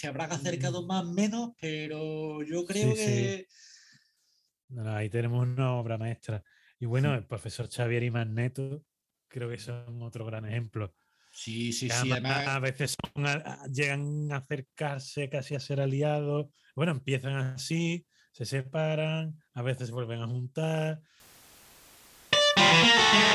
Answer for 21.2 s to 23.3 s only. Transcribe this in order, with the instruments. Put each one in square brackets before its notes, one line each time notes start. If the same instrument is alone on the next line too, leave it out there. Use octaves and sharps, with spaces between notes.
[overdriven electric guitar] D5
G3 F4
E3
A#3
F#4 A4
G#3 A3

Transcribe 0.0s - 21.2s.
Se habrá acercado mm. más o menos, pero yo creo que. ahí tenemos una obra maestra. Y bueno, el profesor Xavier y Magneto, creo que son otro gran ejemplo. Sí, sí, sí. Además, a veces llegan a acercarse casi a ser aliados. Bueno, empiezan así, se separan, a veces vuelven a juntar,